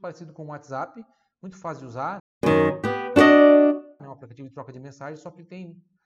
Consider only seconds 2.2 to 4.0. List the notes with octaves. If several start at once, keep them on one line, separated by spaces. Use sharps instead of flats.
F#2 D#3
B3 G4
D4 F#4 A4 D5 D#5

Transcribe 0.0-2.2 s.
parecido com o WhatsApp, muito fácil de usar,